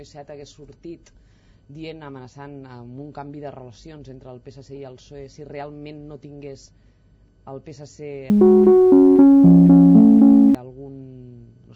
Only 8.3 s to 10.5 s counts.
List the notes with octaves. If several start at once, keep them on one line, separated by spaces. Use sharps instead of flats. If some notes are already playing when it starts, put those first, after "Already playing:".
Already playing: G#3
F#4
F#4
C#4
C#4
F3
C#4
A3
C#4